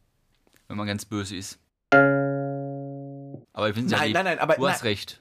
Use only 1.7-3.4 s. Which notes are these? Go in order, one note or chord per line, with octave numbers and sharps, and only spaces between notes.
C#3 F5